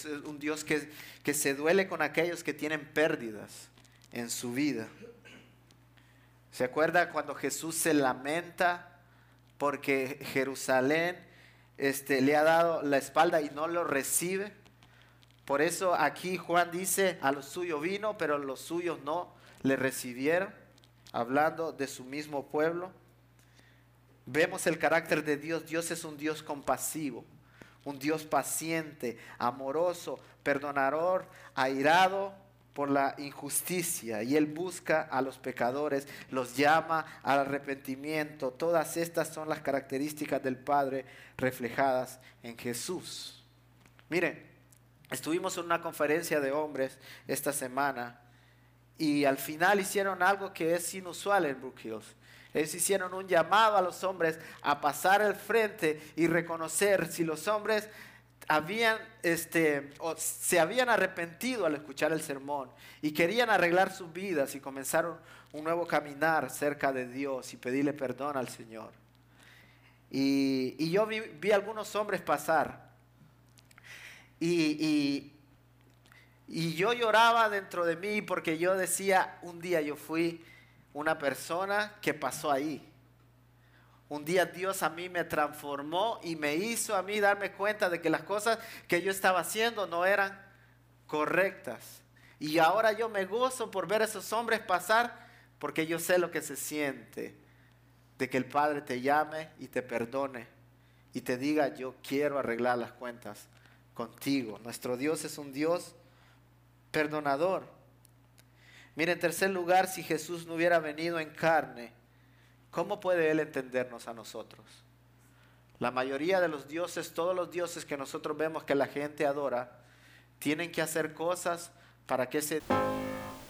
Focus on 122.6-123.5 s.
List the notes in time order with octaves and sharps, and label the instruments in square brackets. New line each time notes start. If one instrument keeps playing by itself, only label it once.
[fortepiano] G#1 C4 G#5 C6 E6